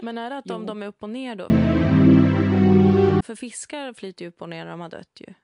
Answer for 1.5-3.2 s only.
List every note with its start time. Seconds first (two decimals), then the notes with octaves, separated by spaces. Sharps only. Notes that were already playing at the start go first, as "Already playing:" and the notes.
Already playing: E2 C3 E3 A3 C4 D#4 E4
1.77 G2 D#3 G3 C4 E4
2.10 E4
2.45 G2 D#3 G3 F#4
2.78 G4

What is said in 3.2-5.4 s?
För fiskar flyter ju upp och ner när de har dött ju.